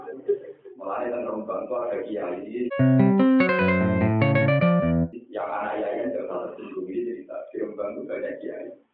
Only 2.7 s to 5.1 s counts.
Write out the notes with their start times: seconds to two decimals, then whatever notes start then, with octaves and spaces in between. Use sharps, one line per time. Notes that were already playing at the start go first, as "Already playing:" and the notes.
Already playing: C#5
2.79 C3
2.99 G3
3.19 C4
3.40 F#3 C#5
3.49 C5
3.59 F#2 B4
3.68 C5
3.81 A2
4.01 A2
4.21 C#3 C#5
4.35 C#5
4.41 C#3
4.48 D5
4.61 F3 D5
4.82 E2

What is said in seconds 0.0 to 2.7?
Malah yang rembang itu ada kiai